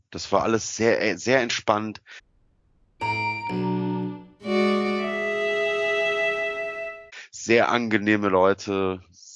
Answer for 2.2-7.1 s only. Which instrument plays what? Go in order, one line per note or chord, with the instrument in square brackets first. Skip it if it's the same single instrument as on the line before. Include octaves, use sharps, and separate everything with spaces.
[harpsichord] A2 [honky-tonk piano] A#5 [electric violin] D7
[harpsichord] B1 [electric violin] D4
[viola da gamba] G#3 F#4 D5
[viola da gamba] G#4 [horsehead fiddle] E5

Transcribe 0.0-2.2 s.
Das war alles sehr, äh, sehr entspannt,